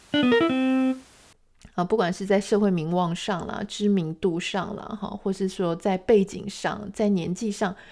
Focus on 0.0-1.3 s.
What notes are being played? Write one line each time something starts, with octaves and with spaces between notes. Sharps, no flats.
D4
B3
A#4
E4
C4